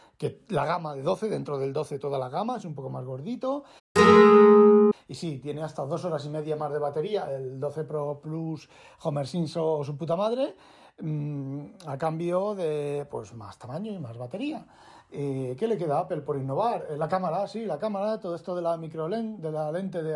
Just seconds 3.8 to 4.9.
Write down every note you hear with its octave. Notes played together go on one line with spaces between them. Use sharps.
G#3 A3 A#4